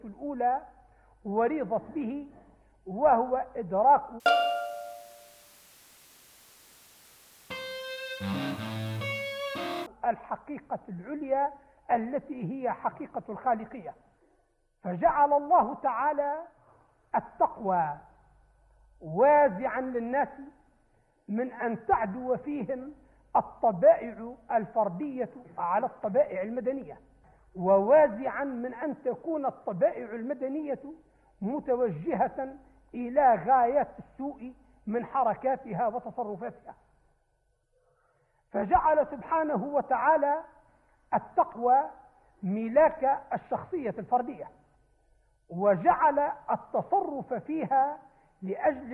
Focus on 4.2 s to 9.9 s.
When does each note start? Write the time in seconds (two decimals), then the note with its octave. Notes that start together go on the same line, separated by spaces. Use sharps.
4.26 D5 F5
7.51 C5
8.21 G2
8.33 C#3 D#4
8.58 A2
9.01 C#5
9.56 D#4 F4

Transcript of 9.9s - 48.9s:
الحقيقة العليا التي هي حقيقة الخالقية. فجعل الله تعالى التقوى وازعا للناس من أن تعدو فيهم الطبائع الفردية على الطبائع المدنية ووازعا من أن تكون الطبائع المدنية متوجهة إلى غايات السوء من حركاتها وتصرفاتها. فجعل سبحانه وتعالى التقوى ملاك الشخصية الفردية وجعل التصرف فيها لأجل